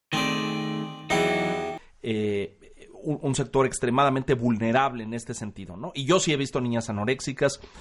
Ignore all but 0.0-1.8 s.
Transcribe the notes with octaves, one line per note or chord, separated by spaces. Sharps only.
D#3 A3 C4 G#4 D5
E2 E3 F#3 D#4 E4 G4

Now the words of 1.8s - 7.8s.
eh, un, un sector extremadamente vulnerable en este sentido, ¿no? Y yo sí he visto niñas anoréxicas